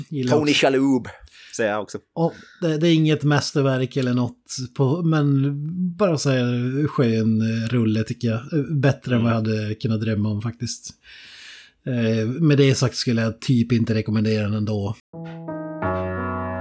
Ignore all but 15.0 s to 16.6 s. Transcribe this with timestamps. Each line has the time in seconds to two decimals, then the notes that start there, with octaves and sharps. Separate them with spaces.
15.13 E3
15.48 D#4
15.82 F#2
16.17 B3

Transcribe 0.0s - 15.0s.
Tony också. Shalhoub, säger jag också. Och det, det är inget mästerverk eller något, på, men bara så här skön eh, rulle tycker jag. Bättre än vad jag hade kunnat drömma om faktiskt. Eh, med det sagt skulle jag typ inte rekommendera den ändå.